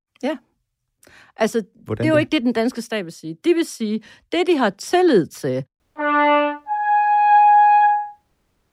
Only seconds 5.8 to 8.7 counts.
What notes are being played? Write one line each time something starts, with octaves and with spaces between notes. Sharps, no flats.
D4
G#5